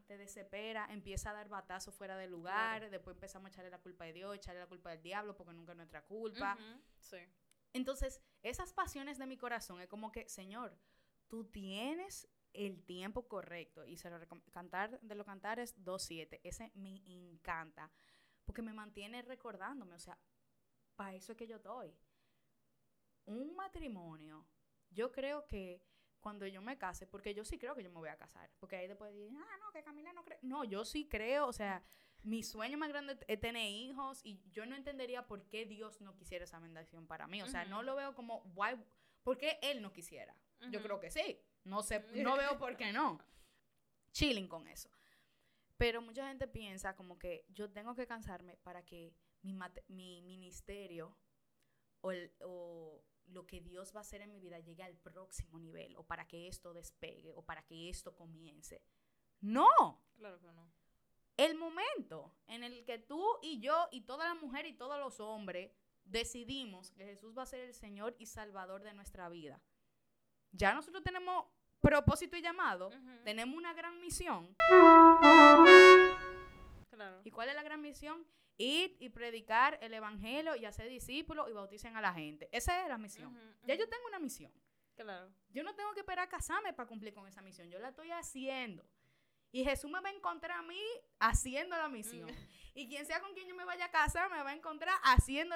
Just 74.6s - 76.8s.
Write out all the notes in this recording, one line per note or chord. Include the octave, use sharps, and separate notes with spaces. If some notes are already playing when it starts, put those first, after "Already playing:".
Already playing: E5
F#4
E4
D4 E5
E4
D4
E4
F#4 C#5